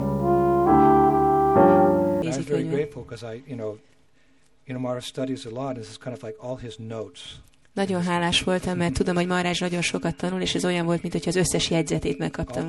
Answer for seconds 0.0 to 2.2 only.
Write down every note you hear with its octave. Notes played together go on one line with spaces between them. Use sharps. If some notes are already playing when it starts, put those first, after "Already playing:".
Already playing: C#2 C#3 G3
F4
D2 D3 A3 E4 G4
G4
G2 F3 A#3 C#4